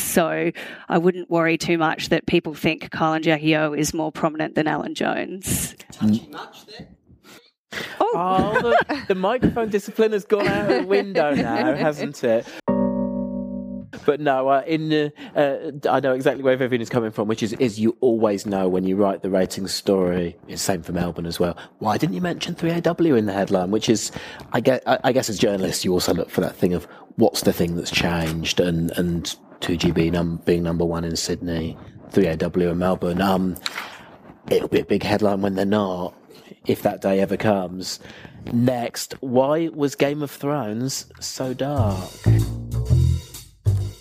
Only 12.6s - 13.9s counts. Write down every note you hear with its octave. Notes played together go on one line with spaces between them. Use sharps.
C2 G3 B3 C#5 D5 A#5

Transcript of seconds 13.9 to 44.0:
But no, uh, in uh, I know exactly where Vivian is coming from, which is is you always know when you write the ratings story. It's same for Melbourne as well. Why didn't you mention 3AW in the headline? Which is, I guess, I guess as journalists, you also look for that thing of what's the thing that's changed, and and 2GB num- being number one in Sydney, 3AW in Melbourne. Um, it'll be a big headline when they're not, if that day ever comes. Next, why was Game of Thrones so dark?